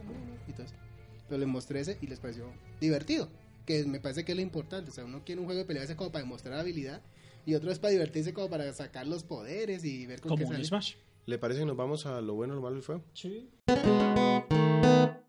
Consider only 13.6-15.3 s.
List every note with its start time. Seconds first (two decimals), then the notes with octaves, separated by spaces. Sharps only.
13.68 B3
13.76 C#4
13.83 B2 G#3 B3 D#4
14.00 C#4
14.16 B3
14.51 D#3 A3
14.83 B3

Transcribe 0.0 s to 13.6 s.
No, no, y todo eso. pero les mostré ese y les pareció divertido. Que me parece que es lo importante. O sea, uno quiere un juego de peleas ese como para demostrar habilidad y otro es para divertirse como para sacar los poderes y ver con Como qué un sale. Smash. ¿Le parece que nos vamos a lo bueno, lo malo y feo? Sí.